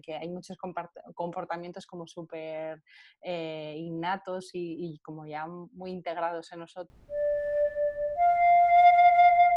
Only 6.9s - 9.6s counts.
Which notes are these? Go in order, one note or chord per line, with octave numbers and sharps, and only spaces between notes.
D5
F5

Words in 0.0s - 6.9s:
que hay muchos comportamientos como súper eh, innatos y como ya muy integrados en nosotros